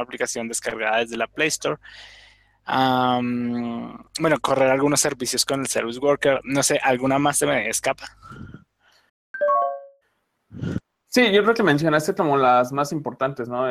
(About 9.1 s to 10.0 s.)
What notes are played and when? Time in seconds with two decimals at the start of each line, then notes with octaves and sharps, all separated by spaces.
9.34 G6
9.41 D5
9.48 C#6
9.55 F5
9.62 C#5